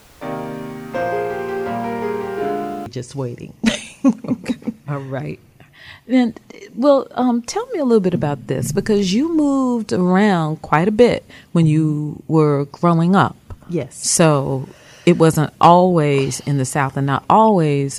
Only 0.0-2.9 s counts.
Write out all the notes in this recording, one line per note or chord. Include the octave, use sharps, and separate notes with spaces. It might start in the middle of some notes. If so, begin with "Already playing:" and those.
C3 D#3 A#3 D5
A#2 F3 A#3 C5
G#4
G4
G4
A#2 G3 A#3 G4
A#4
G#4
G4
D3 G#3 F4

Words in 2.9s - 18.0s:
just waiting. okay. All right. And well, um, tell me a little bit about this because you moved around quite a bit when you were growing up. Yes. So it wasn't always in the South and not always